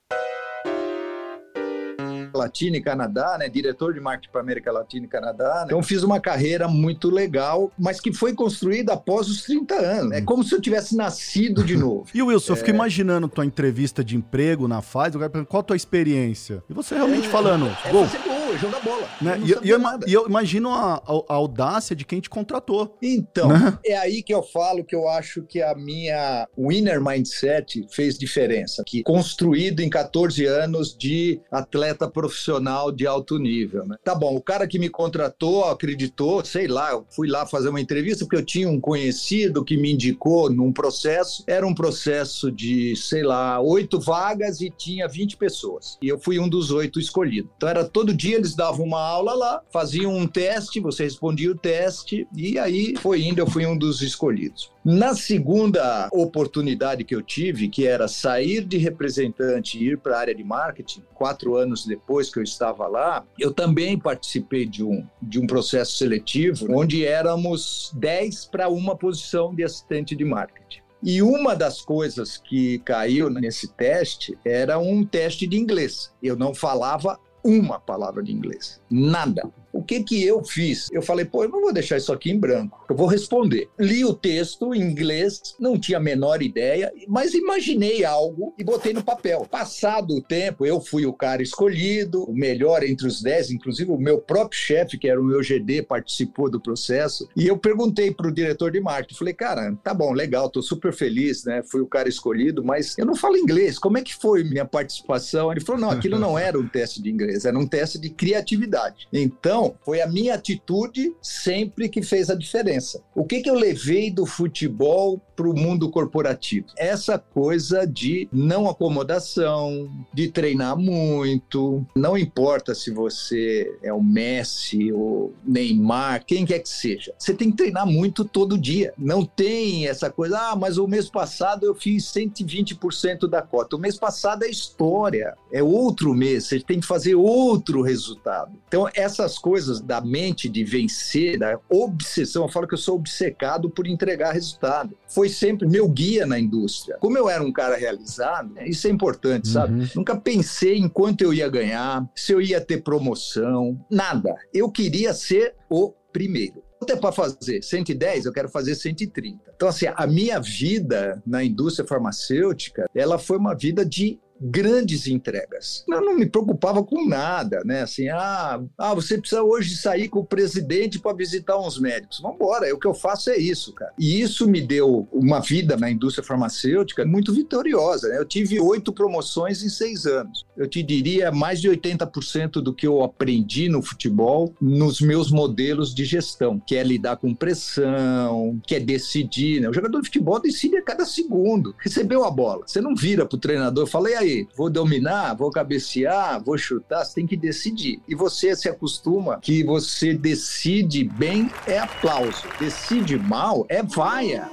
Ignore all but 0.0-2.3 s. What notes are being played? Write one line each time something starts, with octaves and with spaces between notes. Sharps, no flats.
B4 C5 D#5 F#5 E6 F#6
D#4 F4 G4 C#5 D#5 E5
D4 G4 A#4 B4
C#3